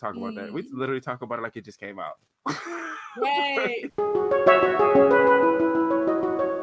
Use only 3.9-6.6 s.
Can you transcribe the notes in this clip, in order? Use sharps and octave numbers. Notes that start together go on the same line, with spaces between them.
G#4
F#4
C#5
F#4 C#5 E5
F#4
G#4
C#4
B4
B4
E4
E4
E4
C#5
F#4 D#5
F#4
C#5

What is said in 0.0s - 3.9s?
talk about that. We Mm. literally talk about it like it just came out. Right.